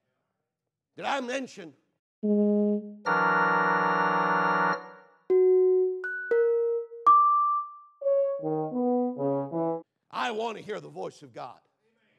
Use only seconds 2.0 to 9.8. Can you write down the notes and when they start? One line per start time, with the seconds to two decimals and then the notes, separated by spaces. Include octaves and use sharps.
2.23 G#3
3.06 E3 F#3 D4 A#4 F6 A#6
5.30 F#4
6.04 F#6
6.31 A#4
7.07 D6
8.02 C#5
8.42 D#3
8.71 B3
9.18 C#3
9.52 E3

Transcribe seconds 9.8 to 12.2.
I want to hear the voice of God?